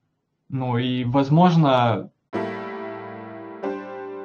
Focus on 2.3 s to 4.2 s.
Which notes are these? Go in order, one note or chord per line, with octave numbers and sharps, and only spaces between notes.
A2 G3 A#3 E4 A4
G3 D4 G4 C5